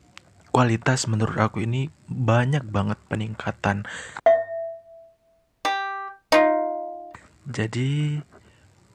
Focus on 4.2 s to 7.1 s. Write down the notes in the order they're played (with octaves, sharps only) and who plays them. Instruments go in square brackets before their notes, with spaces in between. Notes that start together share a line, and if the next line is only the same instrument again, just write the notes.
[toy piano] E5
[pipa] G4
D#4 F4